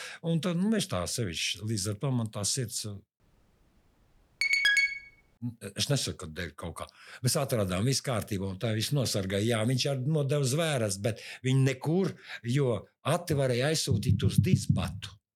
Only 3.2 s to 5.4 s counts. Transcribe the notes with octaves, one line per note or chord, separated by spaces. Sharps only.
C#7
C#7
G#6
C#7